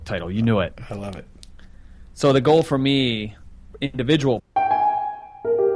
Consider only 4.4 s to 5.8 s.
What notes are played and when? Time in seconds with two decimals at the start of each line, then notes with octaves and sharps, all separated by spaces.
4.56 G5
4.71 G#5
5.45 A#4
5.58 G4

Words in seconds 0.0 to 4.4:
title. You knew it. I love it. So the goal for me, individual